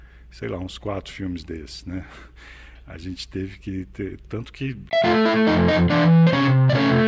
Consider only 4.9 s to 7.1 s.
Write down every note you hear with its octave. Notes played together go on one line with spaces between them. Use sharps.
E5
A3 F4 F5
E4 E5
F2 D#4 D#5
D#4 D#5
E3 D4 D5
C5
C3 C#4 C#5
D5
A3 C#4 C#5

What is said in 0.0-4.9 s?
sei lá, uns quatro filmes desses, né? A gente teve que ter, tanto que